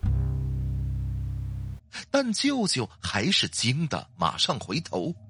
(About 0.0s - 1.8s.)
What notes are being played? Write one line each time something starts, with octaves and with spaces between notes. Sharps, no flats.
C2 G2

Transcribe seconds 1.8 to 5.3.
但舅舅还是惊的，马上回头